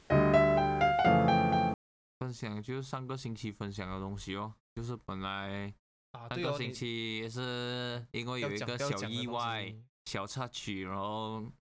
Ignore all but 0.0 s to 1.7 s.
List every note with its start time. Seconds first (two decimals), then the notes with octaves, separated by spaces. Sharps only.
0.10 D2 D3 G3 D#5
0.34 E5
0.57 G5
0.81 F5
0.99 F#5
1.05 F2 C#3 E3 A3 F5
1.28 G5
1.52 G5